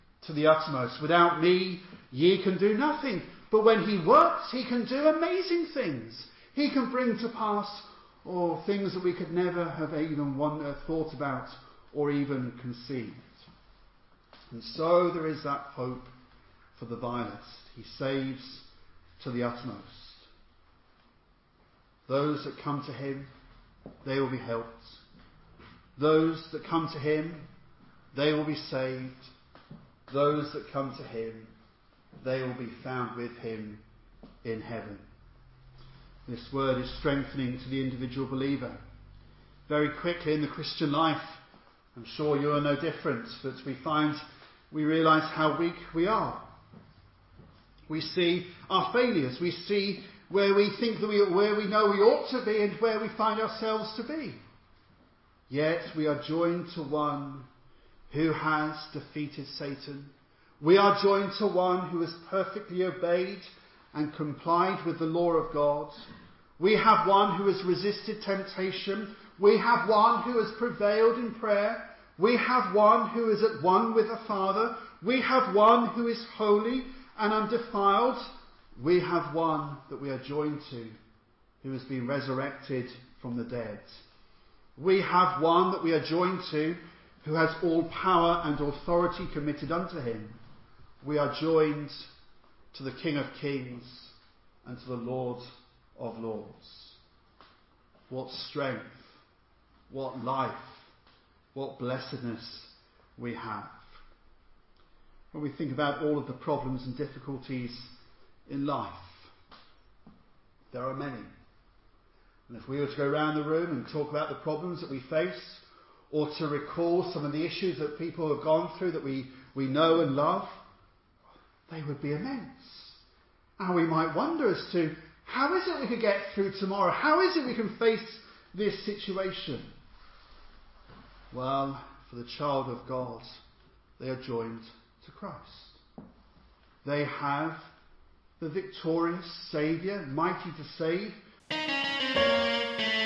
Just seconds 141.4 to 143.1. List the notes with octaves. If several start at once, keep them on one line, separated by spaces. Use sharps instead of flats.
D#4
C#4
C#4
C4
A#3 C#5
A3